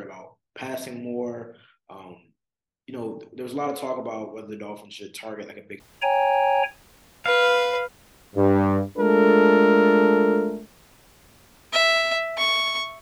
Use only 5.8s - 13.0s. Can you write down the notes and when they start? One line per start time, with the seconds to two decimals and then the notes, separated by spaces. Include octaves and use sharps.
6.02 C#5 G5 G#5 A#5
7.26 B4 F5
8.36 G2
8.98 G#3 A3 D4 F4 A4 A#4
11.73 E5
12.38 C#6